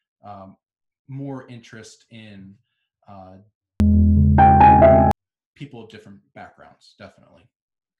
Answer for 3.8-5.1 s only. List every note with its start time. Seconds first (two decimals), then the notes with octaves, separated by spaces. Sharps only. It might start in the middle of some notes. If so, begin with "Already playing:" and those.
Already playing: E2 G#3
3.94 E2
4.17 C#3
4.38 E2 G5
4.60 E2 G#5
4.82 E2 E5